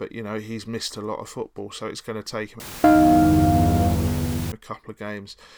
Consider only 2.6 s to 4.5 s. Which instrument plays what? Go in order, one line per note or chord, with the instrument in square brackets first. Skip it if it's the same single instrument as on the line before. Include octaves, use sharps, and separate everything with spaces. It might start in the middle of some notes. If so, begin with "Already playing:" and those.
[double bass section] G1 E2 [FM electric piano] D#4 F5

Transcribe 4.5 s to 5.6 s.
a couple of games.